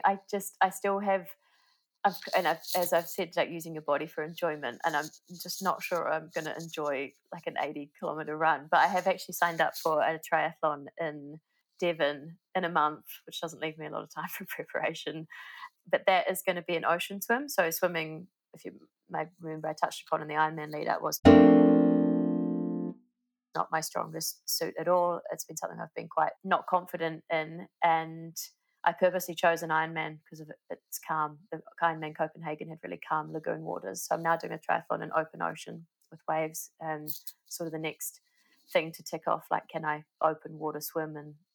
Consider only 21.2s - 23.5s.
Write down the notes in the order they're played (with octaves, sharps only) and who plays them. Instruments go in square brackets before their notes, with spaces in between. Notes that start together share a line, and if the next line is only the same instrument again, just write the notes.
[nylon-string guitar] F3 A3 A#3 C4 D4